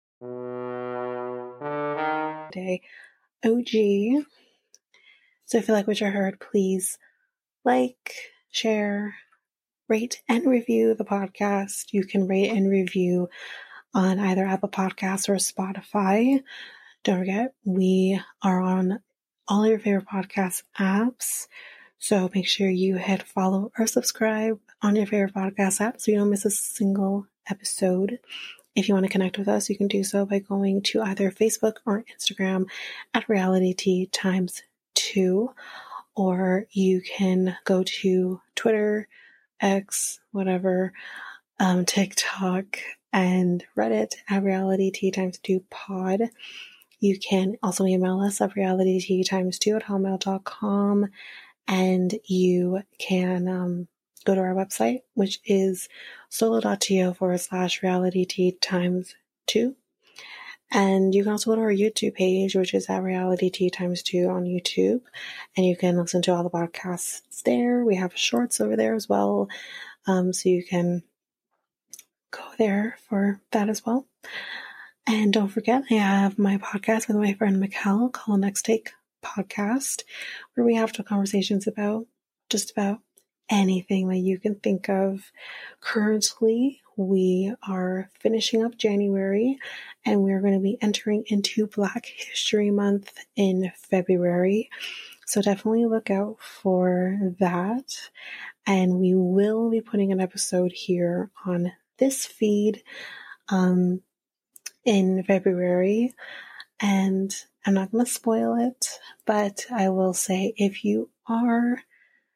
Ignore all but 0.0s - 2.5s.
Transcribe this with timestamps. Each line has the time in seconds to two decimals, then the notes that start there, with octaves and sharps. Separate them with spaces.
0.23 B2
1.61 D3
1.96 D#3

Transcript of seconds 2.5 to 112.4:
Day OG. So if you like what you heard, please like, share, rate, and review the podcast. You can rate and review on either Apple Podcasts or Spotify. Don't forget, we are on all your favorite podcast apps. So make sure you hit follow or subscribe on your favorite podcast app so you don't miss a single episode. If you want to connect with us, you can do so by going to either Facebook or Instagram at Realitea times two, or you can go to Twitter, X, whatever, um, TikTok, and Reddit at Realitea times two pod. You can also email us at realitea times two at hotmail.com and you can um, go to our website, which is solo.to forward slash realitea times two. And you can also go to our YouTube page, which is at Realitea Times 2 on YouTube. And you can listen to all the podcasts there. We have shorts over there as well. Um, so you can go there for that as well. And don't forget, I have my podcast with my friend Mikkel called Next Take Podcast, where we have conversations about just about anything that you can think of. Currently, we are finishing up January and we're going to be entering into Black History Month in February. So definitely look out for that. And we will be putting an episode here on this feed um, in February. And I'm not going to spoil it, but I will say if you are